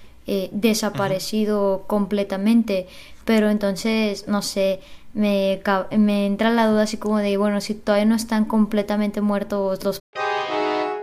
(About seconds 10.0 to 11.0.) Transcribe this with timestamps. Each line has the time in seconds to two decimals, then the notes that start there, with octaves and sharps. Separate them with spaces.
10.16 B3 G4 G#4 C5 D#5 D#6
10.49 D#4 F#4 G#4 E5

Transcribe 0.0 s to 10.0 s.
eh, desaparecido completamente. Pero entonces, no sé, me, me entra la duda así como de, bueno, si todavía no están completamente muertos, los